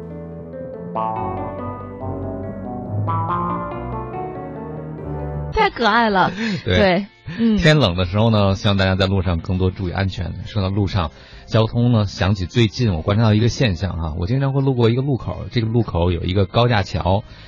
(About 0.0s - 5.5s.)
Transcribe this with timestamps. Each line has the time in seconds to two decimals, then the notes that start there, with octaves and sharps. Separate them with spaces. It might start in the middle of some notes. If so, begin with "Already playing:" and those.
Already playing: E2 A3
0.10 D4
0.32 G#4
0.53 C4
0.74 F2 A3
0.95 A2
1.16 F#1 F#2 F#4
1.37 D4
1.59 G1 G2 B3
1.80 B3
2.01 F#1 F#2 C3
2.23 G#3
2.43 G1 G2 C#4
2.65 B2
2.86 G#1 G#2 E3
3.07 E3
3.29 A#1 A#2 F3
3.50 D4
3.71 B1 B2 F4
3.92 A3
4.13 D#2 D#3 F#4
4.35 C#4
4.56 A3
4.77 C#4
4.98 D2 D3 G4
5.19 B4